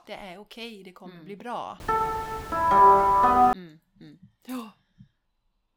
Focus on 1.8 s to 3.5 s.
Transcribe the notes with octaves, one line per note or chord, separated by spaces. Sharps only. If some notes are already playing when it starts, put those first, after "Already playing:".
A4
E4
G3
B3